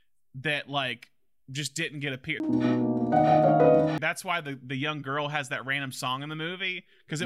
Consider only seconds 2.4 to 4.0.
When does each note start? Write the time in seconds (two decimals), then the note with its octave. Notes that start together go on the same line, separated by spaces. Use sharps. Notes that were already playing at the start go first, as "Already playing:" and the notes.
Already playing: D#4
2.49 B2
2.64 B2
2.80 A#3
2.96 A#3
3.12 D#3 D#5 F#5
3.27 D#3 D#5 F#5
3.43 D#3 C#5 F5
3.59 C#4 B4 D#5
3.75 D#3